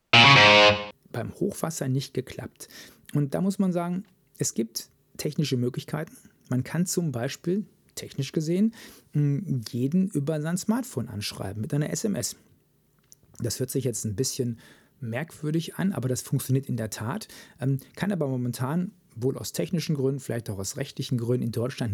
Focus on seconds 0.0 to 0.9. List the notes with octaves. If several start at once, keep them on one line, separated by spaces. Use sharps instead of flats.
A#2
C#3
G#2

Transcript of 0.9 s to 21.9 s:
beim Hochwasser nicht geklappt? Und da muss man sagen, es gibt technische Möglichkeiten. Man kann zum Beispiel, technisch gesehen, jeden über sein Smartphone anschreiben mit einer SMS. Das hört sich jetzt ein bisschen merkwürdig an, aber das funktioniert in der Tat, ähm, kann aber momentan wohl aus technischen Gründen, vielleicht auch aus rechtlichen Gründen in Deutschland